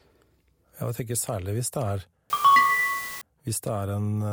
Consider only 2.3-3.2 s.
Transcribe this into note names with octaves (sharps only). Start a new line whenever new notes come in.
D6
C#6
B6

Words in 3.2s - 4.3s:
hvis, en,